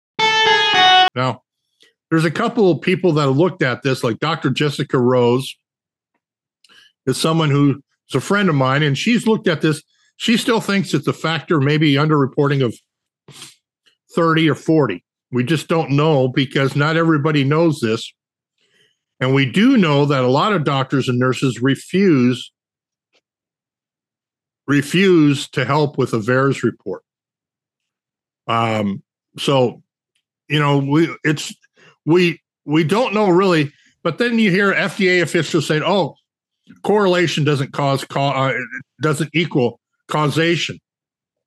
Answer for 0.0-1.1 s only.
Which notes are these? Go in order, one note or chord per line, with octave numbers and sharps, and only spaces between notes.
A4
G#4
F#4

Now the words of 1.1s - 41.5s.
Now, there's a couple of people that looked at this, like Dr. Jessica Rose is someone who's a friend of mine, and she's looked at this. She still thinks it's a factor, maybe underreporting of 30 or 40. We just don't know because not everybody knows this. And we do know that a lot of doctors and nurses refuse refuse to help with a VAERS report. Um, so, you know, we it's we we don't know really, but then you hear FDA officials saying, "Oh, correlation doesn't cause uh, doesn't equal causation."